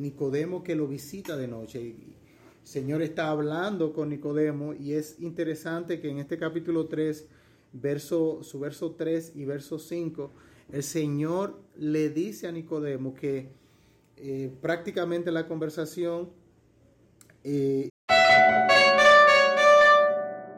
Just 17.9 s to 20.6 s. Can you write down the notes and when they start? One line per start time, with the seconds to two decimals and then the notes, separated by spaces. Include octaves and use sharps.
18.09 E5 F#5
18.29 F#5
18.49 F#5
18.69 C#5 E5
18.98 D5
19.28 C#5
19.57 D5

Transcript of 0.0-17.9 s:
Nicodemo, que lo visita de noche. El Señor está hablando con Nicodemo y es interesante que en este capítulo 3, verso, su verso 3 y verso 5, el Señor le dice a Nicodemo que eh, prácticamente la conversación eh,